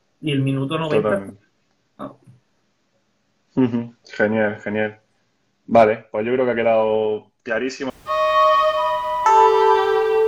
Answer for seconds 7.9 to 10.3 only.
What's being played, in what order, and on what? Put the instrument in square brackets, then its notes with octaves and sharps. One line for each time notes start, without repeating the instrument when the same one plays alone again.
[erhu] D#5 [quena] C#6
[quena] B5
[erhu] G4 [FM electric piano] A4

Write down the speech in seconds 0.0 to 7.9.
Y el minuto 90. Genial, genial. Vale, pues yo creo que ha quedado clarísimo.